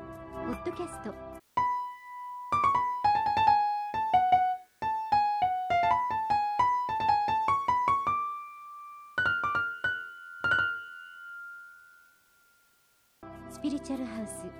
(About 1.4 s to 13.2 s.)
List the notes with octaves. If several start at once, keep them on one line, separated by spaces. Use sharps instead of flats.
B5
D6
C#6
B5
G#5
A5
G#5
A5
G#5
A5
F#5
F#5
A5
G#5
F#5
F5
A5
B5
A5
G#5
B5
A5
A5
G#5
A5
C#6
B5
C#6
D6
F#6
F6
D6
F6
F#6
F6
F#6
F6